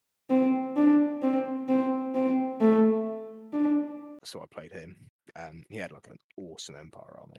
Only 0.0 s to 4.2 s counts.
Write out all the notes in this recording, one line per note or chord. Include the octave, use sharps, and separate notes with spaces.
C4
D4
C4
C4
C4
A3
D4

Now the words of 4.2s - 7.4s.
So I played him. Um, he had like an awesome Empire army.